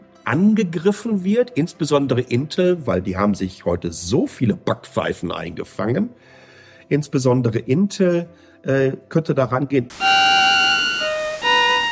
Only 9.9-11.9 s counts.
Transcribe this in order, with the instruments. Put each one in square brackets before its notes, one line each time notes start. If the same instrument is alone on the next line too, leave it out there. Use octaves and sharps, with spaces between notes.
[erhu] G5 [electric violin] F6 F#6
[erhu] D#5
[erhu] B4 [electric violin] A#5